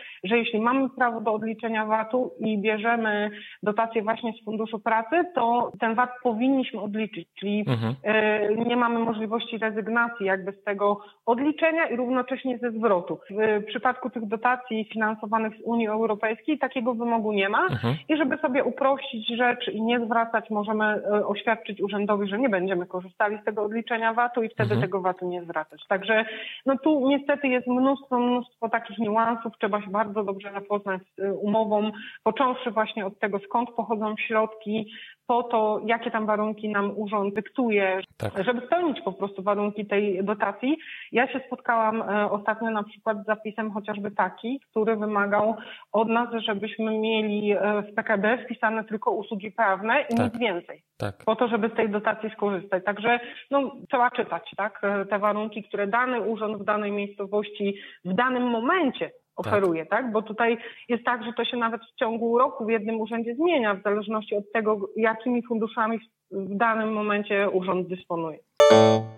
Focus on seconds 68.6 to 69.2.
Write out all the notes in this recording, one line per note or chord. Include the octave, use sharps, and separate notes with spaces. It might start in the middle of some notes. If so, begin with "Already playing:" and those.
Already playing: A4 D5
A2